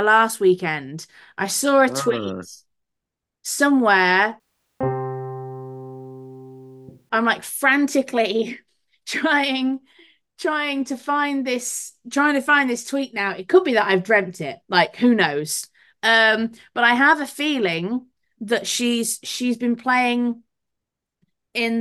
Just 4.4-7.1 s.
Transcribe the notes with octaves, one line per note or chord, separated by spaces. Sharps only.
C3 C4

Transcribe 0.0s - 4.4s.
last weekend. I saw a tweet uh. somewhere.